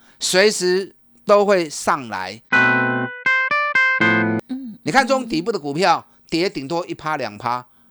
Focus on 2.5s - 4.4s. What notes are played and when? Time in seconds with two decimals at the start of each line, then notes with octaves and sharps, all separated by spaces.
2.52 B2 A3 C4 B4
3.26 C5
3.51 D5
3.75 C5
4.00 A2 F3 B3 C5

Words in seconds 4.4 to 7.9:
嗯，你看这种底部的股票，跌顶多一趴两趴，